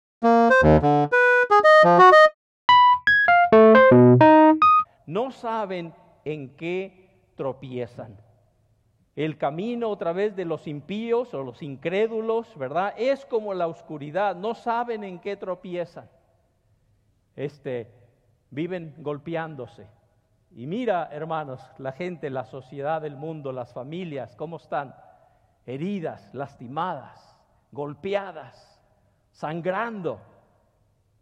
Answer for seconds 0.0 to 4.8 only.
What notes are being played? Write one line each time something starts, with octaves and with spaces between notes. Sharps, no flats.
A#3
C5
D#2
D3
B4
G#4
D#5
F3
F#4
D#5
B5
G#6
F5
A3
C5
B2
D#4
D#6